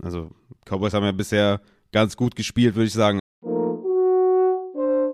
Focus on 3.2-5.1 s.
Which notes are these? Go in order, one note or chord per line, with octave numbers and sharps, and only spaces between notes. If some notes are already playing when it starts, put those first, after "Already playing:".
F3 A3 A#3 D#4 A#4
F#4
D4 C5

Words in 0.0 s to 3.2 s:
Also Cowboys haben ja bisher ganz gut gespielt, würde ich sagen.